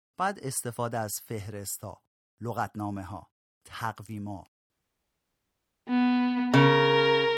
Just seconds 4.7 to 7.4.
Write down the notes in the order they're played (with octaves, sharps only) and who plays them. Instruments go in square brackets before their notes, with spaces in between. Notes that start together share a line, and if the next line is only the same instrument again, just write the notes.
[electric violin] B3
[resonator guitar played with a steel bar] C#3 [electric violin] A#4